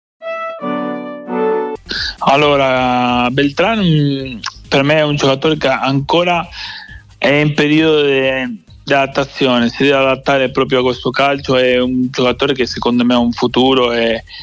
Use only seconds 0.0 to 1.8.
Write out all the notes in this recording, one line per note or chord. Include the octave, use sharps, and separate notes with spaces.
E5
D3 F#3 B3 D4 D5
F#3 B3 D4 A4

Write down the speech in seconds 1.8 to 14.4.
Allora, Beltran mm, per me è un giocatore che ancora è in periodo di di adattazione, si deve adattare proprio a questo calcio, è un giocatore che secondo me ha un futuro, è